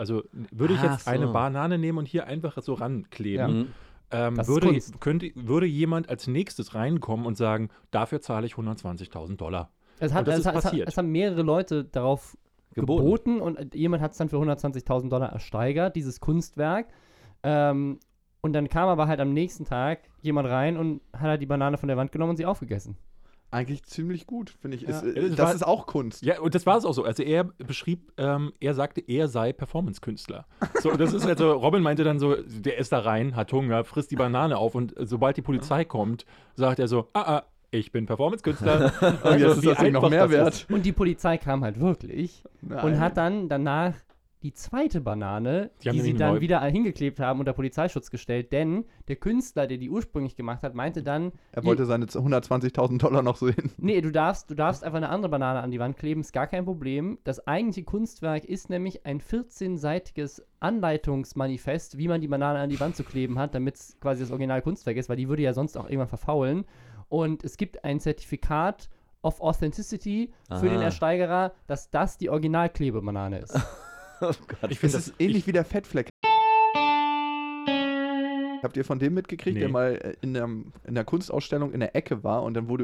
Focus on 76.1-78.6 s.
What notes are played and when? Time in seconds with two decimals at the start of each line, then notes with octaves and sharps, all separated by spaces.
76.24 A4
76.75 D4
77.67 C#4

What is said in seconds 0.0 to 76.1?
Also würde ich Ach jetzt so. eine Banane nehmen und hier einfach so rankleben, Mhm. Ähm, würde, könnte, würde jemand als nächstes reinkommen und sagen, dafür zahle ich 120.000 Dollar. Es, hat, es, ist hat, es haben mehrere Leute darauf Geboten. geboten, und jemand hat es dann für 120.000 Dollar ersteigert, dieses Kunstwerk. Ähm, und dann kam aber halt am nächsten Tag jemand rein und hat halt die Banane von der Wand genommen und sie aufgegessen. Eigentlich ziemlich gut, finde ich. Ja. Ist, äh, Ja, das das war- ist auch Kunst. Ja, und das war es auch so. Also er beschrieb, ähm, er sagte, er sei Performance-Künstler. So, das ist halt so, Robin meinte dann so, der ist da rein, hat Hunger, frisst die Banane auf und sobald die Polizei kommt, sagt er so, ah, ah, ich bin Performance-Künstler. Und Also, jetzt ist das noch mehr das wert. Und die Polizei kam halt wirklich Nein. und hat dann danach die zweite Banane, Die die sie dann neu- wieder hingeklebt haben, unter Polizeischutz gestellt, denn der Künstler, der die ursprünglich gemacht hat, meinte dann, Er wollte seine 120.000 Dollar noch so hin. Nee, du darfst, du darfst einfach eine andere Banane an die Wand kleben, ist gar kein Problem. Das eigentliche Kunstwerk ist nämlich ein 14-seitiges Anleitungsmanifest, wie man die Banane an die Wand zu kleben hat, damit es quasi das Original-Kunstwerk ist, weil die würde ja sonst auch irgendwann verfaulen. Und es gibt ein Zertifikat of Authenticity für Aha. den Ersteigerer, dass das die Originalklebebanane ist. Oh Gott. Ich Das finde ist ähnlich wie der Fettfleck.